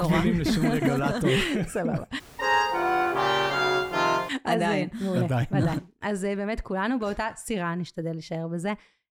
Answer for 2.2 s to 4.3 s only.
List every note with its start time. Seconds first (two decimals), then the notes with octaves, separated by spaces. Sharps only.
2.39 C#4 G#4 A4 C5 A#5
2.72 E2 G2 E3 F4 F#5
3.13 A#2 C#3 G4
3.50 B1 C#3 F#4 F5
3.91 C3 D#3 F3 F4